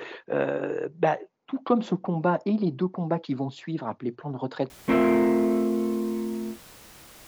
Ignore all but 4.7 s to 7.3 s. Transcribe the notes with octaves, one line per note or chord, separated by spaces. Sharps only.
A3 C4 F4 A#4 E5